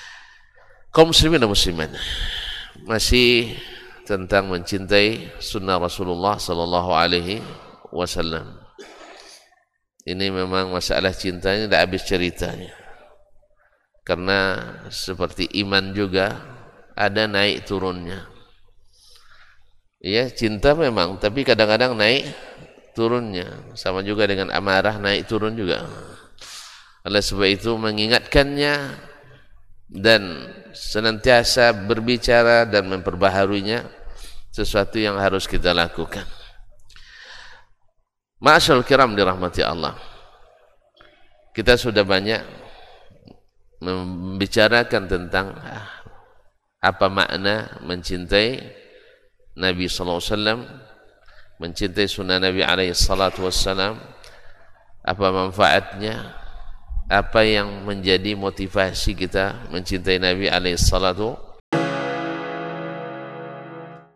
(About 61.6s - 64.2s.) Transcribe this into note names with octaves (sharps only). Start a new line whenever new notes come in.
C#2 E3 C#4